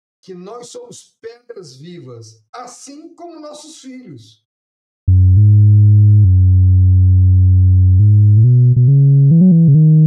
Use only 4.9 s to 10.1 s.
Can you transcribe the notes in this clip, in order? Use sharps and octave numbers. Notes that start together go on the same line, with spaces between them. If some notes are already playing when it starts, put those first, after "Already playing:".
F#2
G#2
F#2
G#2
A2
B2
B2
C#3
E3
F#3
E3
C#3
D#3